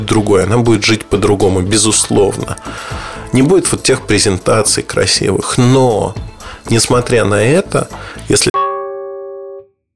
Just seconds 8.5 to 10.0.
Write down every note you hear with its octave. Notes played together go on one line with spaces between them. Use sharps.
G4 C#5 C#6